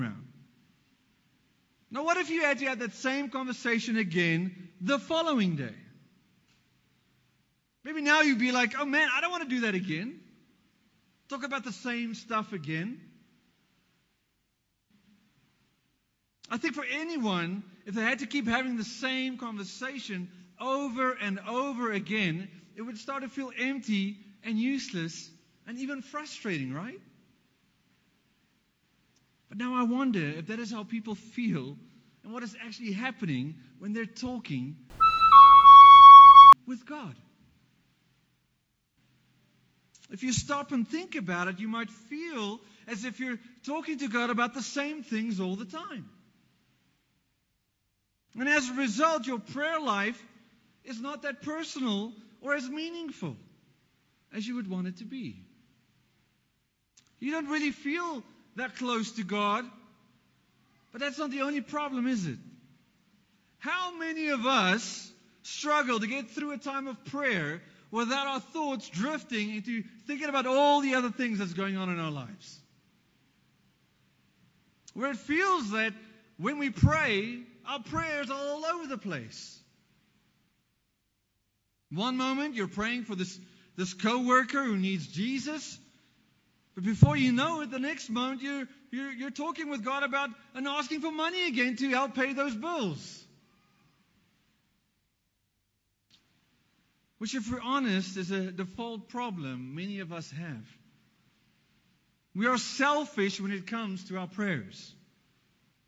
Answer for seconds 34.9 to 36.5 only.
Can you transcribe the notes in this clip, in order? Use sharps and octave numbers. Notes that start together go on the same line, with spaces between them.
E6
C#6
C#6